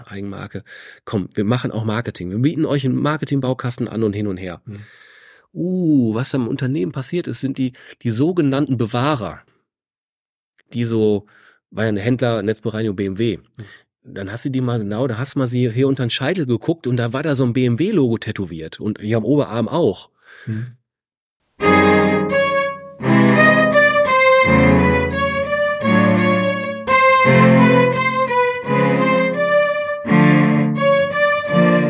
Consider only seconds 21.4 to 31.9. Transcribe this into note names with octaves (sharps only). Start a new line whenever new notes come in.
F#2 D#3 G3 C4 D#4 G#4
C#5
C3 E3 G#3 C4 E4
D#5
D5
C5
E2 C#3 F#3 A3
B4
C#5
D5
A2 F#3 A3 D4 F4 C#5
C#5
C5
C3 F3 A3 C4
B4
C5
B4
C#3 F3 G#3 C4 B4
C5
D5
D3 F3 A3
C#5
D5
D3 F3 A#3 D5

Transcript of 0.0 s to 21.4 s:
Eigenmarke, komm, wir machen auch Marketing. Wir bieten euch einen Marketingbaukasten an und hin und her. Mhm. Uh, was da im Unternehmen passiert ist, sind die, die sogenannten Bewahrer die so, war ja ein Händler, Netzbereinigung BMW. Dann hast du die mal genau, da hast du mal sie hier unter den Scheitel geguckt und da war da so ein BMW-Logo tätowiert und hier am Oberarm auch. Mhm.